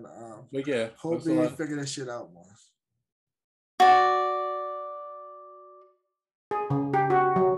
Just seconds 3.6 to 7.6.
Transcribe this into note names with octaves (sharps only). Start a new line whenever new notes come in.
F#4 D5
G#4
C#3
G4
F#4
F#3